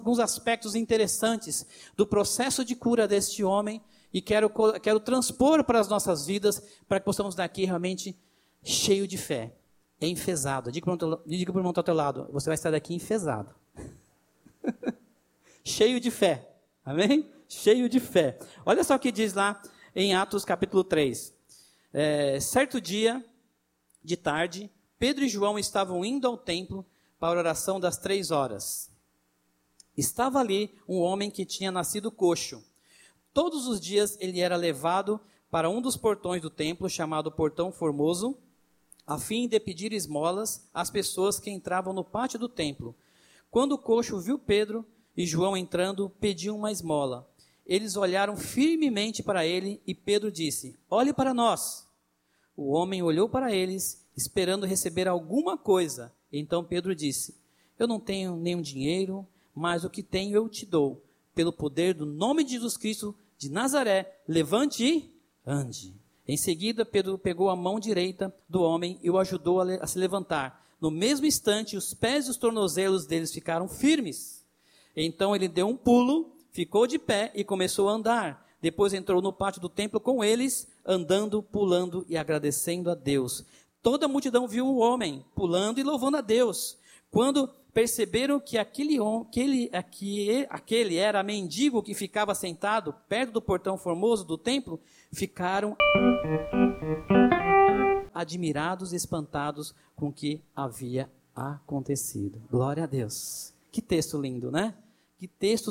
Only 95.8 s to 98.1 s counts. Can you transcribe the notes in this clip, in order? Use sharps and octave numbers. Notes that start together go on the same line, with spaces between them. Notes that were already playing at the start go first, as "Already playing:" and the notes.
Already playing: D5
G3 B3
D#3
G3 B3
D#3
G3 B3
F4
F3 G4
G#3 C4